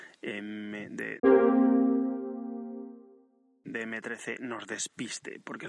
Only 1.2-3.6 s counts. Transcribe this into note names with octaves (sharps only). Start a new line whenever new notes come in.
A#3 C4 G4